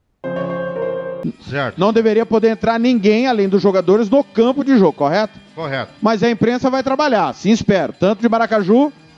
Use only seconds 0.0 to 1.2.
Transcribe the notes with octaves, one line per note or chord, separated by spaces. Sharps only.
C#3 F3 C4 C5
C#5
C5
A#4
C5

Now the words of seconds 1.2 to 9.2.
Certo. Não deveria poder entrar ninguém além dos jogadores no campo de jogo, correto? Correto. Mas a imprensa vai trabalhar, sim espero, tanto de Maracaju